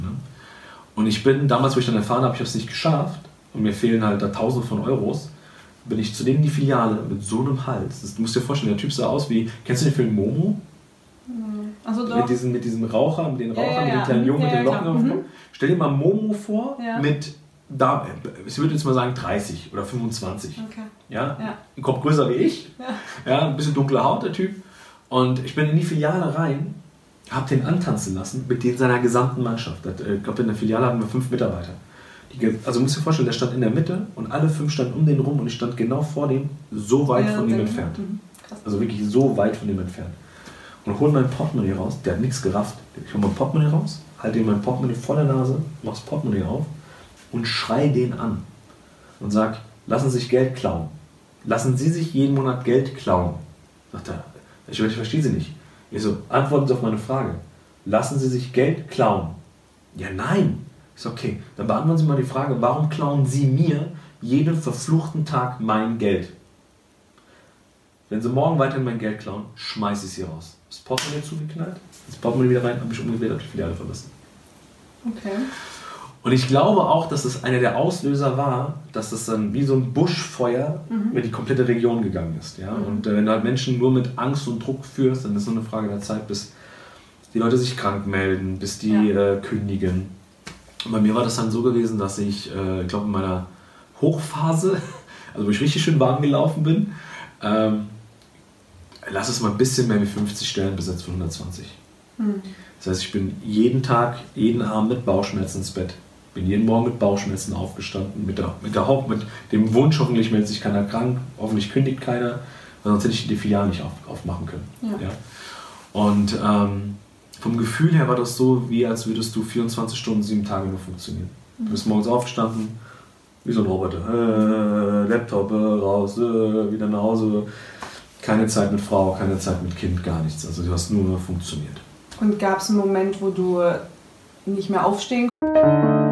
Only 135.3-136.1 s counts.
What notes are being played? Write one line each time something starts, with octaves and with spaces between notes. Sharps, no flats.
D#4
D#5
D3
A3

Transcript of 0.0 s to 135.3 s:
Ne? Und ich bin damals, wo ich dann erfahren habe, ich habe es nicht geschafft und mir fehlen halt da Tausende von Euros, bin ich zu denen in die Filiale mit so einem Hals. Das, du musst dir vorstellen, der Typ sah aus wie, kennst du den Film Momo? Mhm. Also doch. Mit, diesem, mit diesem Raucher, mit den Rauchern, ja, ja, ja. mit den kleinen Jungen, mit den Locken auf dem Kopf. Stell dir mal Momo vor mit da, ich würde jetzt mal sagen 30 oder 25. Okay. Ja? ja. Ein Kopf größer wie ich. Ja. ja. Ein bisschen dunkle Haut, der Typ. Und ich bin in die Filiale rein, habe den antanzen lassen mit den seiner gesamten Mannschaft. Äh, ich glaube, in der Filiale haben wir fünf Mitarbeiter. Die, also musst du dir vorstellen, der stand in der Mitte und alle fünf standen um den rum und ich stand genau vor dem, so weit ja, von ihm entfernt. Mhm. Also wirklich so weit von ihm entfernt. Und hol mein Portemonnaie raus, der hat nichts gerafft. Ich hole mein Portemonnaie raus, halte ihm mein Portemonnaie vor der Nase, mach das Portemonnaie auf und schrei den an und sag, lassen Sie sich Geld klauen. Lassen Sie sich jeden Monat Geld klauen. Sagt er, ich, ich verstehe Sie nicht. Ich so, antworten Sie auf meine Frage. Lassen Sie sich Geld klauen? Ja, nein. Ich so, okay, dann beantworten Sie mal die Frage, warum klauen Sie mir jeden verfluchten Tag mein Geld? Wenn Sie morgen weiterhin mein Geld klauen, schmeiße ich Sie raus. Das Portemonnaie zugeknallt, das Portemonnaie wieder rein, habe ich umgedreht, habe die Filiale verlassen. Okay. Und ich glaube auch, dass es einer der Auslöser war, dass es dann wie so ein Buschfeuer mhm. über die komplette Region gegangen ist. Ja? Mhm. Und äh, wenn du halt Menschen nur mit Angst und Druck führst, dann ist es nur eine Frage der Zeit, bis die Leute sich krank melden, bis die ja. äh, kündigen. Und bei mir war das dann so gewesen, dass ich, äh, ich glaube, in meiner Hochphase, also wo ich richtig schön warm gelaufen bin, ähm, lass es mal ein bisschen mehr wie 50 Stellen besetzt von 120. Mhm. Das heißt, ich bin jeden Tag, jeden Abend mit Bauchschmerzen ins Bett bin jeden Morgen mit Bauchschmerzen aufgestanden, mit, der, mit, der Haupt, mit dem Wunsch, hoffentlich meldet sich keiner krank, hoffentlich kündigt keiner, weil sonst hätte ich die Filiale nicht auf, aufmachen können. Ja. ja. Und ähm, vom Gefühl her war das so, wie als würdest du 24 Stunden, sieben Tage nur funktionieren. Mhm. Du bist morgens aufgestanden, wie so ein Roboter. Äh, Laptop äh, raus, äh, wieder nach Hause. Keine Zeit mit Frau, keine Zeit mit Kind, gar nichts. Also du hast nur funktioniert. Und gab es einen Moment, wo du nicht mehr aufstehen